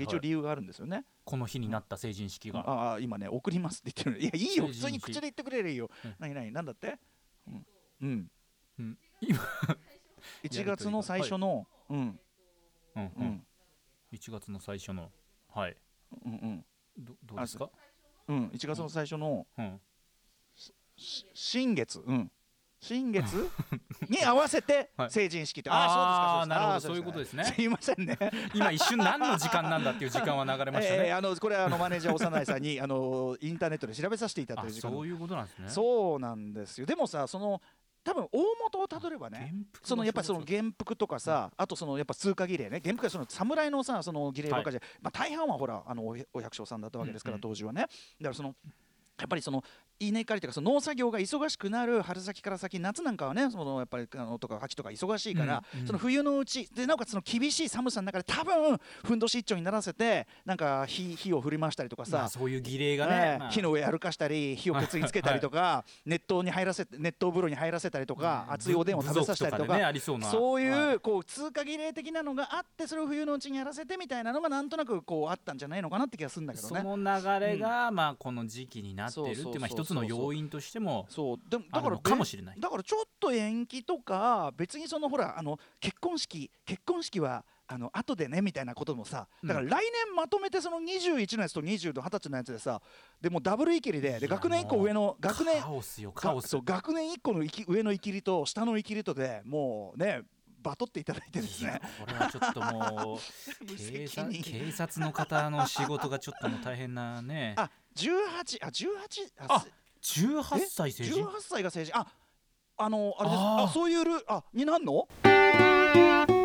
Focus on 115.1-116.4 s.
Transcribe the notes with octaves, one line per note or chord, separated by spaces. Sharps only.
D4 G4
F4
F#4
F4
F#4